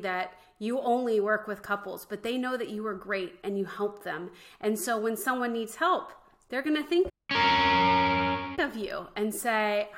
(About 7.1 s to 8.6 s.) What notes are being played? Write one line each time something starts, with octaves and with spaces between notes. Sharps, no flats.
C#4 A#4